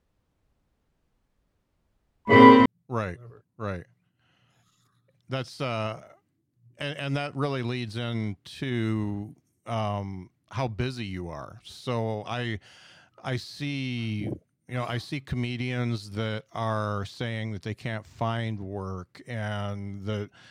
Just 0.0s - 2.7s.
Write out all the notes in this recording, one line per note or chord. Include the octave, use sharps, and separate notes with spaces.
D#2 A#2 C#3 C4 B5